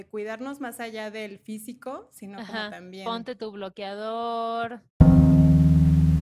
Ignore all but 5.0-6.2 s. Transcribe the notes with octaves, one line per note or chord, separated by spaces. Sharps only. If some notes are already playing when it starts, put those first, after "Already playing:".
D#2 D#3 F3 C4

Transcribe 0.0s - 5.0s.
cuidarnos más allá del físico, sino como Ajá. también Ponte tu bloqueador.